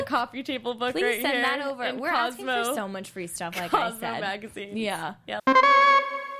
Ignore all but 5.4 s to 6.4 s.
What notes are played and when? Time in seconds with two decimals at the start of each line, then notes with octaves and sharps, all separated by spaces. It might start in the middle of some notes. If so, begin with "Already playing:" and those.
5.47 C4
5.55 C5
5.63 C#5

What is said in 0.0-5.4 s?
a coffee table book. Please right send that over. We're asking Cosmo, for so much free stuff, like Cosmo I said. magazine. Yeah, yeah.